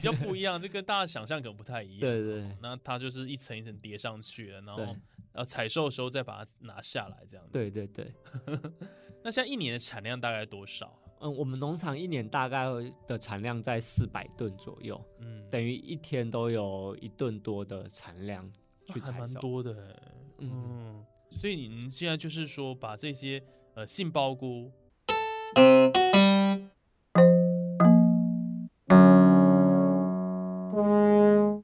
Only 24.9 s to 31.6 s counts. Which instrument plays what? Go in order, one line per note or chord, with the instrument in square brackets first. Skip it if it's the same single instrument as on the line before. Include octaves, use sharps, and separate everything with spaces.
[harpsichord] A4
C3
F#4
G3
[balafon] F3 C5
F3 A#3
[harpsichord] F#2 [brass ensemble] D3 C#4
[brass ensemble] D#2 G#3